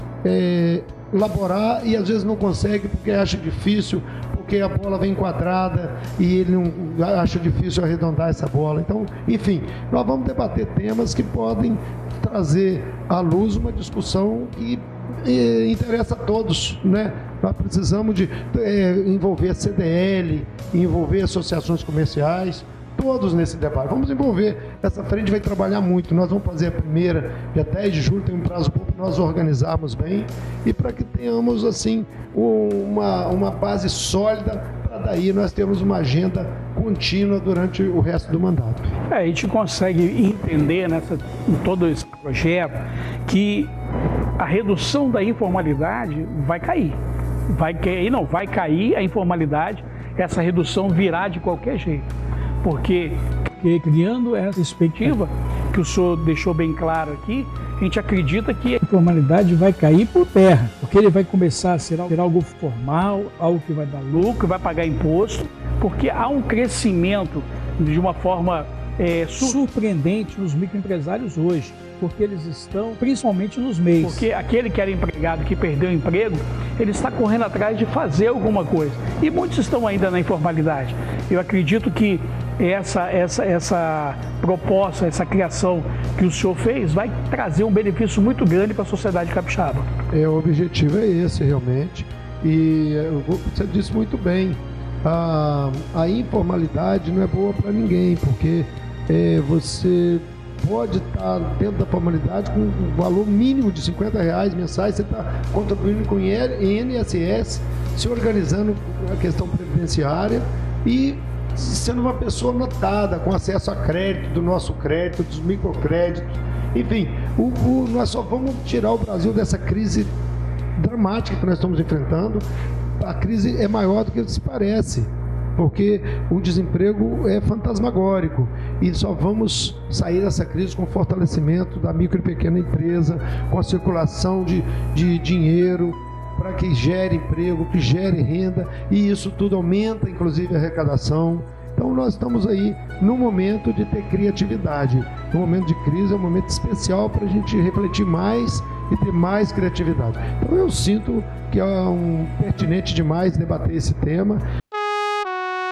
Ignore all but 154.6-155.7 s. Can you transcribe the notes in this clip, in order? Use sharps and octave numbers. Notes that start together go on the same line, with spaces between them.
G#4
F#4